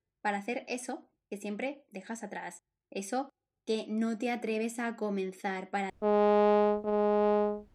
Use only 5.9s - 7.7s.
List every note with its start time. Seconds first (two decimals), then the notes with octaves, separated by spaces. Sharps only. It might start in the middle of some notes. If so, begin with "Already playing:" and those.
6.03 G#3
6.85 G#3